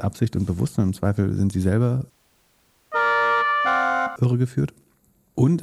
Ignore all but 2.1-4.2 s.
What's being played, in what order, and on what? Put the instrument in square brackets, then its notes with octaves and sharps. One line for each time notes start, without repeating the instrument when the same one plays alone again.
[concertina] A#4 [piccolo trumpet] D5
[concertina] C4 F5 F#5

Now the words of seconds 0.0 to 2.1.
Absicht und bewusst und im Zweifel sind sie selber